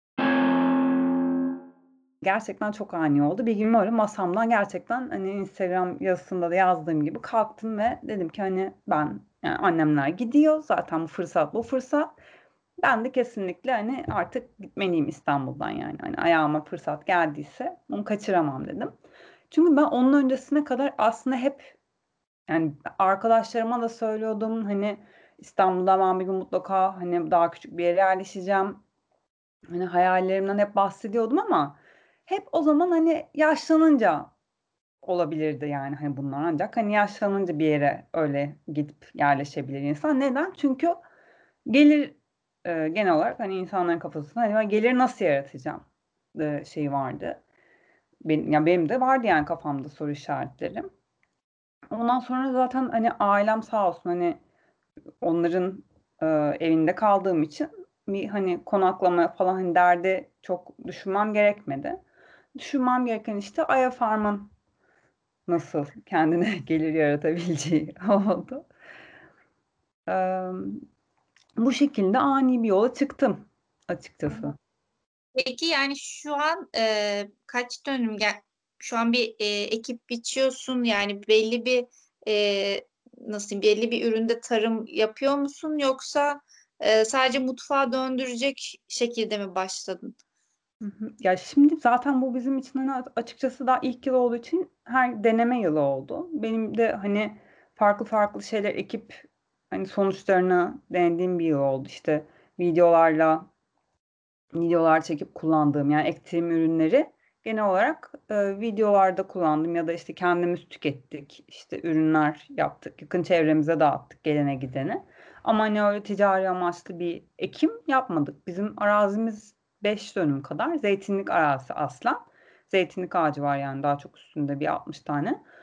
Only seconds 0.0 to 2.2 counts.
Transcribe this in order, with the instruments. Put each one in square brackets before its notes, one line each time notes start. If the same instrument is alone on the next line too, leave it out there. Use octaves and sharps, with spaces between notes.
[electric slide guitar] C4 F4 C#5 G#5